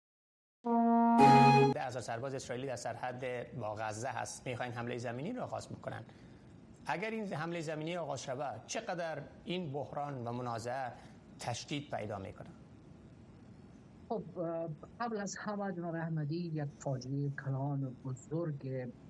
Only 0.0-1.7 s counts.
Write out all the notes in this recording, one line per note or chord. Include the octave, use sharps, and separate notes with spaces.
A#3
C#3 B3 C4 G#4 G#5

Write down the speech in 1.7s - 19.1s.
ده هزار سرباز اسرائیلی در سرحد با غزه هست می‌خواین حمله زمینی رو آغاز بکنن؟ اگر این حمله زمینی آغاز شود چقدر این بحران و منازعه تشدید پیدا می‌کنه؟ خب قبل از همه جناب احمدی یک فاجعه کلان بزرگ